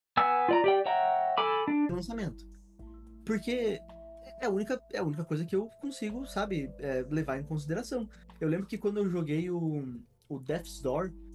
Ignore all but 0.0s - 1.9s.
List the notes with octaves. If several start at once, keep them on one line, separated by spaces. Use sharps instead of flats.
B3 G#5 E6
F4 D5 A#5
G4 D5 G5
C#5 E5 F#5 G5 A#5
A4 G#5 B5 D6
D4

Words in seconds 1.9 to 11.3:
de lançamento. Porque é a única, é a única coisa que eu consigo, sabe, é, levar em consideração. Eu lembro que quando eu joguei o, o Death's Door,